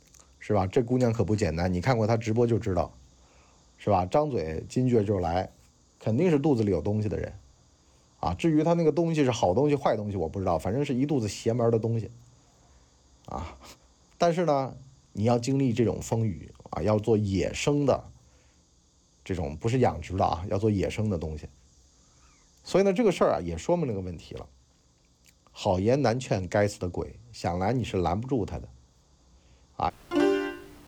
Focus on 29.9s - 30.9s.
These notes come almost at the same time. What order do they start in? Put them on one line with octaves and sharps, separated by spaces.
F4 D4 G4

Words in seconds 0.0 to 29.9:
是吧？这姑娘可不简单，你看过她直播就知道，是吧？张嘴金句就来，肯定是肚子里有东西的人。啊。至于他那个东西是好东西坏东西，我不知道，反正是一肚子邪门的东西啊。但是呢，你要经历这种风雨啊，要做野生的这种，不是养殖的啊，要做野生的东西。所以呢，这个事儿啊，也说明了个问题了：好言难劝，该死的鬼，想拦你是拦不住他的啊！